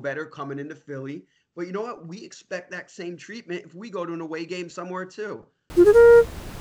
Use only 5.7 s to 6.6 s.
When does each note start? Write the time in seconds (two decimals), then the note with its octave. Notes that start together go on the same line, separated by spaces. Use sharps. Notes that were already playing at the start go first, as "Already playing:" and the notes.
5.77 F4
5.85 G#4
5.94 A#4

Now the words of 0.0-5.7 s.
better coming into Philly. But you know what? We expect that same treatment if we go to an away game somewhere too.